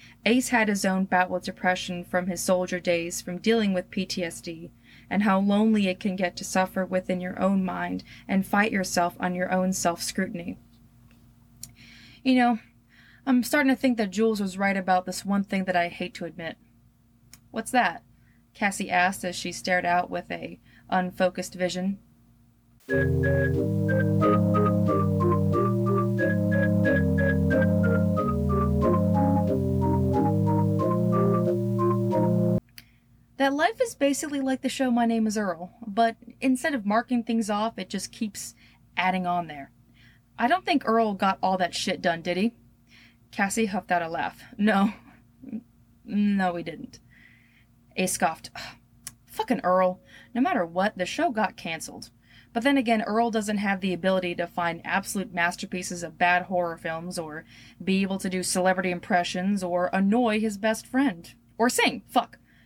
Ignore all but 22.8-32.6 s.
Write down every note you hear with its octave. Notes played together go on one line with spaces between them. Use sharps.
F2 C3 D#3 C#5
C#5
G#2 D#3 G3
C5
G#2 F3 G#3 G#4
G#4
G2 D#3 G3 G4
F4
A#2 G3 G4
G4
G#2 F3 G#3 C#5
C#5
F2 D#3 G3 C#5
C#5
G2 F3 G#3 C5
A#4
D#2 C#3 G3 G#4
G4
G2 F3 G#3 F4
C#4
F2 C3 G3
D#4
G#2 D#3 G3 C#4
D#4
A#2 F3 G#3 F4
G4
A#2 G3
F4
A#2 F3 G#3 D#4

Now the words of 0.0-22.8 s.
Ace had his own bout with depression from his soldier days from dealing with PTSD, and how lonely it can get to suffer within your own mind and fight yourself on your own self scrutiny. You know, I'm starting to think that Jules was right about this one thing that I hate to admit. What's that? Cassie asked as she stared out with a unfocused vision.